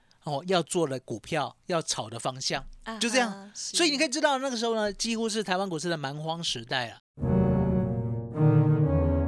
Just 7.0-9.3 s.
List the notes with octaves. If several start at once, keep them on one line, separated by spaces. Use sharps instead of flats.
F1 D#2 F#3 G3
A#2
A#2 D3 D#3
E2 C#4